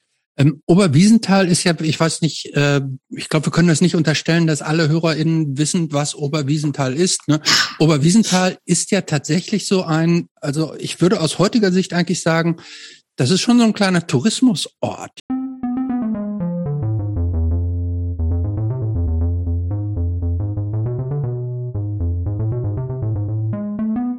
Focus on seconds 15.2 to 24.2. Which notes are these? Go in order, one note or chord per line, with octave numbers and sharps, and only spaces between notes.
C4
B3
C4
B3
A3
G#3
F3
D3
A2
G#2
F2
E2
F2
E2
F2
G#2
A2
C3
A2
F2
E2
F2
F2
G#2
F2
F2
G#2
G#2
A2
B2
C3
D3
B2
G#2
F2
G#2
A2
B2
G#2
C3
C3
A2
G#2
A2
G#3
A3
B3